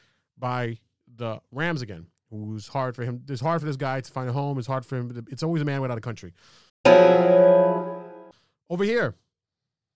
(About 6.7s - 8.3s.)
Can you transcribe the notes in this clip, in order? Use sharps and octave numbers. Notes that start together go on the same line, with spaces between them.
F3 F#3 E4 G#4